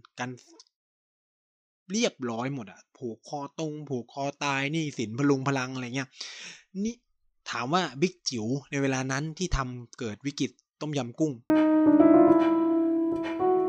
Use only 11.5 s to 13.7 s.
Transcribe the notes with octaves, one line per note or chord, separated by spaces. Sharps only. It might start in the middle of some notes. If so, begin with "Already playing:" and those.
Already playing: D#4
D4
E4
F4
E4
E4
F#4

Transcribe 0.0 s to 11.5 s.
กันเรียบร้อยหมดอะผูกคอตรง ผูกคอตายนี่สินพลุงพลังอะไรเงี้ยนี่ถามว่าบิ๊กจิ๋วในเวลานั้นที่ทำเกิดวิกฤตต้มยำกุ้ง